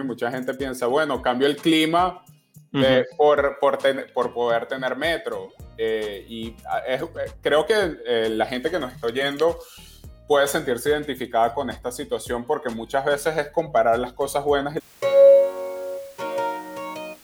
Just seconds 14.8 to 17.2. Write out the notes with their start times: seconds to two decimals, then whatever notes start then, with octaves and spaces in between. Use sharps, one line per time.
15.02 F#3 A#3 C#4 C#5
16.18 F#3 A#3 D#4 C#5
16.38 A#4
16.76 C#5
16.96 D#5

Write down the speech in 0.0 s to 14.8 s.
Mucha gente piensa, bueno, cambio el clima por, por, por, poder tener metro. Eh, y ah, creo que eh, la gente que nos está oyendo puede sentirse identificada con esta situación porque muchas veces es comparar las cosas buenas y